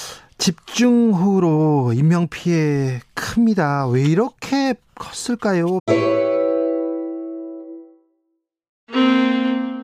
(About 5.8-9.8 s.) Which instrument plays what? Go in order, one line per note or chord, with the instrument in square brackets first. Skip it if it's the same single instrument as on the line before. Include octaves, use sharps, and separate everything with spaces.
[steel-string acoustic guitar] E4 G4 B4 C#5
[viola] A#3 C4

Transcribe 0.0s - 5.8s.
집중호우로 인명피해 큽니다. 왜 이렇게 컸을까요?